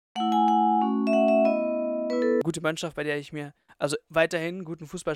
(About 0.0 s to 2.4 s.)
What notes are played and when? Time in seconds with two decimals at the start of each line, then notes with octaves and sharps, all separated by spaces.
0.16 A3 F#5
0.20 E4
0.32 G#5
0.48 F#5
0.81 A3 C#4 F#4
1.07 E5
1.13 F#5
1.28 E5
1.45 B3 E4 D#5
2.10 B3 E4 B4
2.22 A4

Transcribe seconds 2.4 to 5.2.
gute Mannschaft, bei der ich mir also weiterhin guten Fußball